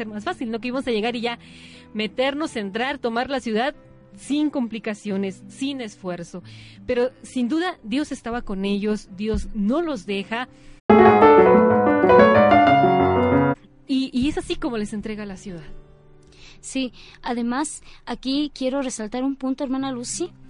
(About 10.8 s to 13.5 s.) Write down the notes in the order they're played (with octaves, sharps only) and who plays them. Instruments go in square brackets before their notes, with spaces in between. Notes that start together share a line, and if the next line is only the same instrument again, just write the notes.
[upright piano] A3 G#4
F#4
G#2 G#4
D4 A4
F#3
B4
A3
G#2
D4
F#3
B4
A3 C#5
G#2 D5
D4 F5
C#3 F5
F#3
F#2
B3
C#3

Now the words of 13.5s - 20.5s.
y, y es así como les entrega la ciudad. Sí, además aquí quiero resaltar un punto, hermana Lucy,